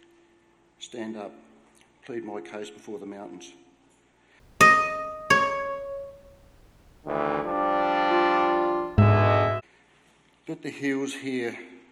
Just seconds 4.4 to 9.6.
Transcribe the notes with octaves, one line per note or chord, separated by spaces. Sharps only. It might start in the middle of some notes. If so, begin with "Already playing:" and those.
D#5
C#5
D2 D#3 E3
F3 G3 D4
F4
G#2 B2 D3 G#3 E5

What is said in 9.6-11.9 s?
Let the hills hear